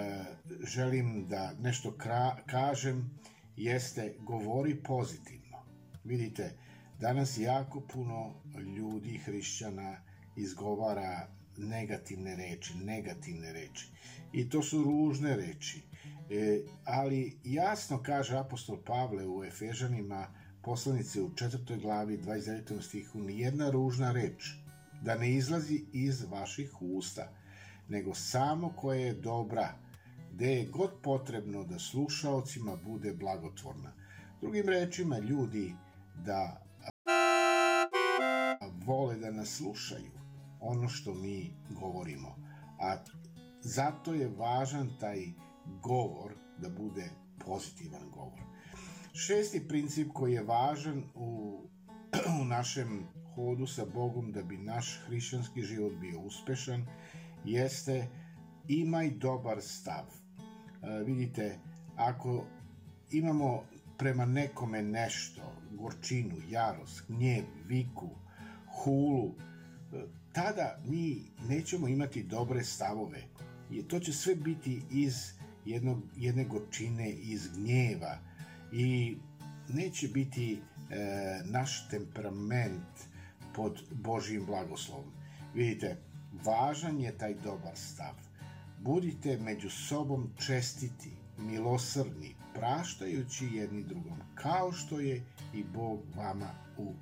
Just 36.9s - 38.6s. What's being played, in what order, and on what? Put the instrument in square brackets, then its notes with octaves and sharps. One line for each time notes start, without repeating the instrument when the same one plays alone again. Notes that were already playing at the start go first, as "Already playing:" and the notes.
[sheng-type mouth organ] F4 E5 G5 E6 F6
F#4 G4 B4 F#5 G5 C6
C4 E5 F5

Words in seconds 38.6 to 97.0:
vole da nas slušaju ono što mi govorimo. A zato je važan taj govor da bude pozitivan govor. Šesti princip koji je važan u, u našem hodu sa Bogom da bi naš hrišćanski život bio uspešan jeste imaj dobar stav. E, vidite, ako imamo prema nekome nešto, gorčinu, jarost, gnjev, viku, hulu, tada mi nećemo imati dobre stavove. I to će sve biti iz jednog, jedne gorčine, iz gnjeva i neće biti e, naš temperament pod Božijim blagoslovom. Vidite, važan je taj dobar stav. Budite među sobom čestiti, milosrdni, praštajući jedni drugom, kao što je i Bog vama u